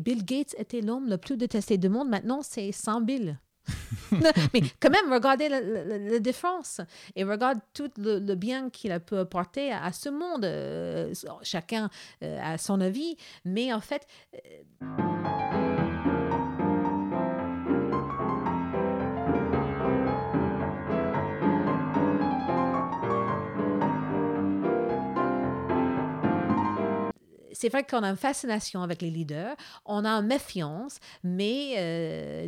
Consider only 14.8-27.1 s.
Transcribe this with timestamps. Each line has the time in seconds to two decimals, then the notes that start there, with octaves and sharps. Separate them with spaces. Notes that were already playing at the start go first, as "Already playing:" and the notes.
Already playing: G#1
14.98 G#2 F3
15.24 G1 G#5
15.39 G5
15.51 F2 E3 G#3 G#5
15.78 E2
16.05 C#3 F3 A#3
16.31 G#1 A#5
16.59 G2 F3 A#3
16.85 G2 A#5
17.12 F3 C4 E4
17.39 F2
17.66 C#3 G3 A#3 F4
17.92 C#2 C6
18.10 C#6
18.19 C3 F3 G#3
18.29 C6
18.46 F2 A#5
18.73 E3 G3 C4
19.00 F1 G5
19.17 F5
19.26 E2 C#3 G3 A#3
19.35 A#4
19.53 C#2 G#4
19.80 C3 E3 G3 C4 A#4
20.06 F1 G#5
20.34 E2 C#3 G3
20.60 G1
20.87 F2 E3 G#3 E4
21.14 G1 A#5
21.41 G2 F3 G#3 C#4
21.67 G#1 C6
21.94 G2 E3 G#3 C#4 A#5
22.21 F2 G#5
22.31 G5
22.39 G#5
22.48 C3 F3 C4 F4
22.57 C6
22.74 A#1 C#6
22.92 A#5
23.02 A#2 G3 A#3
23.10 C#6
23.28 G1 C6
23.55 G2 E3 G#3
23.81 G#1 A#5
24.08 G2 G3 A#3
24.35 G2
24.62 E3 G3 A#3 F4
24.89 C2 G#5
25.16 C3 G3 C4 F4 C6
25.43 F1
25.69 F2 C3 F3
25.97 G#1
26.23 G#2 F3 C4 F4
26.49 G#2 C6
26.57 A#5
26.65 C6
26.76 G3 A#3 E4